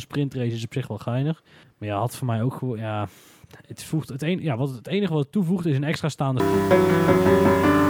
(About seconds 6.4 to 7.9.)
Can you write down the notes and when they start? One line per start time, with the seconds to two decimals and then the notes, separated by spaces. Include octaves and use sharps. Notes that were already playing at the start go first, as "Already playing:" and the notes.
Already playing: G2 E3 G3
6.53 G2
6.71 E3 F#3
6.90 E3
7.08 F#2 F#3
7.26 F#2 G3
7.45 F#2 G3
7.63 D3 D4